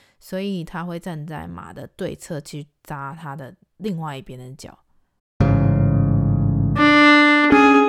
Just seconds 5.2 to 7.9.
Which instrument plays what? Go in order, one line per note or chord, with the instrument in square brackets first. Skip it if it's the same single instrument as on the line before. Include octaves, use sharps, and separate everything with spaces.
[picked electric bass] A1 G#2 C#3
[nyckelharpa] D4
[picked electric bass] C#4 [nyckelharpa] G#4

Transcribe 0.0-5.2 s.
所以他会站在马的对侧去扎他的另外一边的脚，